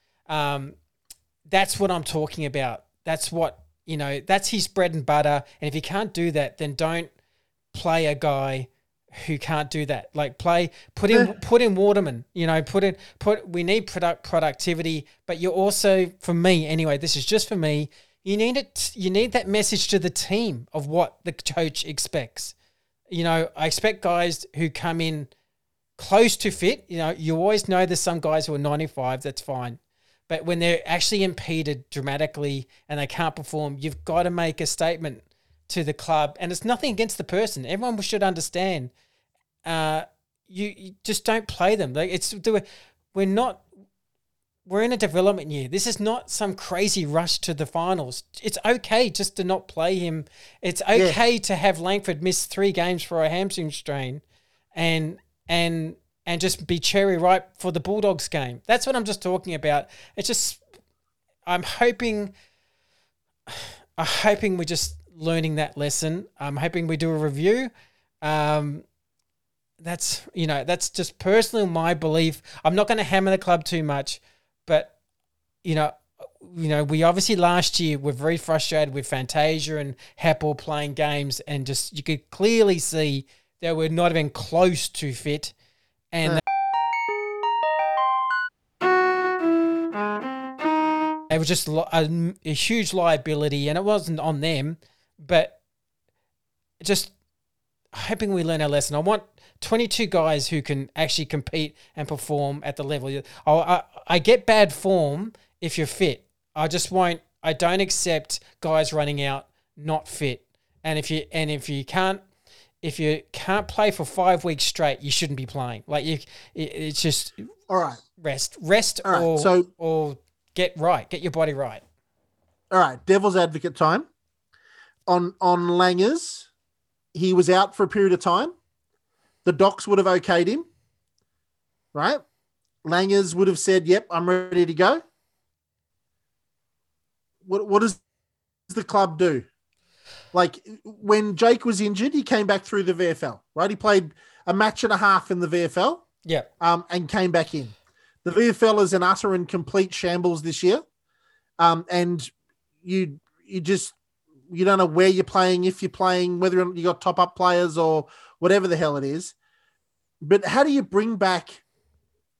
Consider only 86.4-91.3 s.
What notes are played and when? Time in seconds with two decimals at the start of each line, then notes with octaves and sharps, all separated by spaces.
86.47 G5
86.74 A#5
86.93 C#7
87.09 G#4
87.43 A#5
87.63 D#5
87.79 G5
87.97 C6
88.31 F#6
88.81 F#4
89.40 E4
89.93 G#3
90.22 C4
90.59 D#4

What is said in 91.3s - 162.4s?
they were just a, a huge liability, and it wasn't on them, but just hoping we learn our lesson. I want 22 guys who can actually compete and perform at the level. I, I, I get bad form if you're fit. I just won't. I don't accept guys running out not fit. And if you and if you can't if you can't play for five weeks straight, you shouldn't be playing. Like you, it, it's just All right, rest, rest, All right, or so- or get right, get your body right. all right. Devil's advocate time on on Langers. He was out for a period of time. The docs would have okayed him, right? Langers would have said, "Yep, I'm ready to go." What what does the club do? Like when Jake was injured, he came back through the VFL, right? He played a match and a half in the VFL. Yeah, um, and came back in. The VFL is an utter and complete shambles this year. um, and you you just you don't know where you're playing, if you're playing, whether you got top up players or whatever the hell it is. But how do you bring back